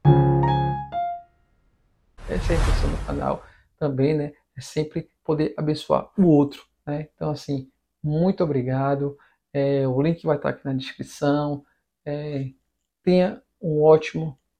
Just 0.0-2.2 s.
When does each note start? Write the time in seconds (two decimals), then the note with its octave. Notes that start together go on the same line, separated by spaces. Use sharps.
0.05 C#2 C#3 F3 G#5
0.43 A#5
0.48 G#5
0.92 F5